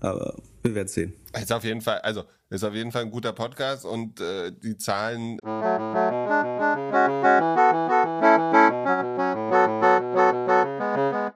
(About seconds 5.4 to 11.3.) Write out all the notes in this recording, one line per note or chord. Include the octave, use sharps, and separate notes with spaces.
A2
F#3 A3
A2
F#3 A3
B2
G#3 D4
B2
G#3 D4
C#3
G#3 C#4 F#4
C#3
G#3 C#4 F#4
E3
B3 F#4 A4
E3
B3 F#4 A4
E3
A3 C#4 E4 A4
E3
A3 C#4 E4 A4
B2
F#3 C#4
B2
F#3 C#4
A2
F#3 B3 F#4 A4
A2
F#3 B3 F#4 A4
B2
F#3 B3 F#4 A4
B2
F#3 B3 F#4 A4
C#3
G#3 B3
C#3
G#3 B3